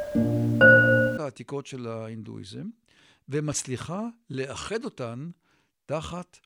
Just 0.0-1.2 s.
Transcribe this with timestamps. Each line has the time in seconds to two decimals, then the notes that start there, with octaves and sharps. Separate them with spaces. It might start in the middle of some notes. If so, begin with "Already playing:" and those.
Already playing: D5
0.15 A#2 A#3 D4
0.61 A#2 A#3 D4 C5